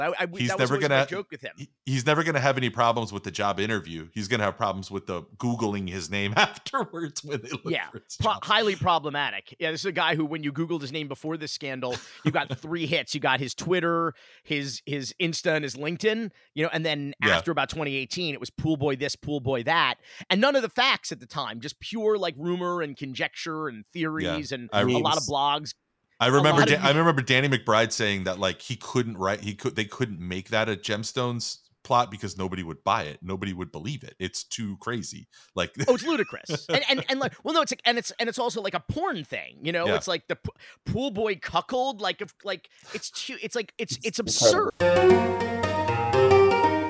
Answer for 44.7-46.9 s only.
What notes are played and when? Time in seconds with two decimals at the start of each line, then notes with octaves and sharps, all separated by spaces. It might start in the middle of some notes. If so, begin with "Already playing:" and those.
44.80 F3
44.96 F#4
45.10 A#3
45.40 A#3
45.63 D#4
45.88 A#2
46.13 C3
46.31 G4
46.51 A#4
46.63 D#4